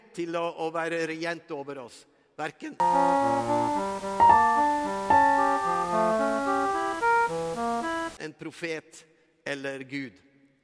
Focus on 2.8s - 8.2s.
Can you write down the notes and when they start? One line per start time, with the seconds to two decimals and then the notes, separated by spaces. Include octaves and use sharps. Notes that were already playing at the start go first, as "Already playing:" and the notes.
Already playing: F3 A#5
2.93 C#4
3.21 A#2
3.48 D4
3.75 G3
4.02 G3
4.20 A#5
4.29 A#3 A5
4.56 D4
4.84 G3
5.10 C#4 A5
5.37 G4
5.65 F3
5.92 A3
6.19 C#4
6.46 G4
6.74 E4
7.01 A#4
7.28 E3
7.55 A#3
7.82 E4